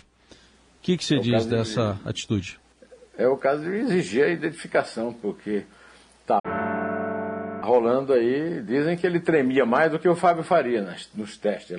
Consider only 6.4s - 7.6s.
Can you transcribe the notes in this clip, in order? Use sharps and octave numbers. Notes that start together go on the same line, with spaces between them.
G2 D3 F#3 A3 E4